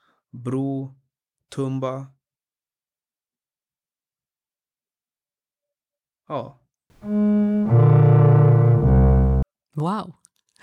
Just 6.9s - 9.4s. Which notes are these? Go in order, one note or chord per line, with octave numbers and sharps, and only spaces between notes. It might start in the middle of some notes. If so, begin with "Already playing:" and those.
G#3
A#2 D3
C2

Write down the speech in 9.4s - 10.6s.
Wow.